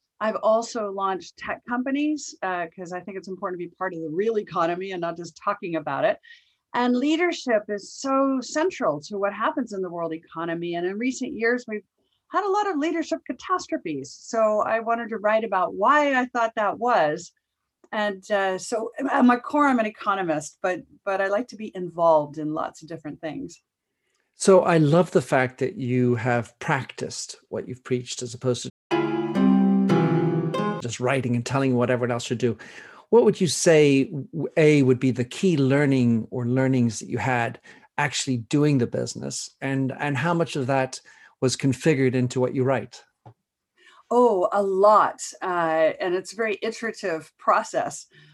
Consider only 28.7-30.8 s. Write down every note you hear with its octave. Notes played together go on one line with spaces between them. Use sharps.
D2 E4 F4 G#4 G#5 B5
G3 C4
C3 D#3 E3 F#3 F4
G#3 C5